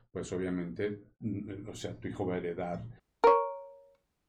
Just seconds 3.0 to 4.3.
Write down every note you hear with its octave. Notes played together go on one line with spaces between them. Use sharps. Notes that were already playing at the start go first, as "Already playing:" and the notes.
A#4 C#5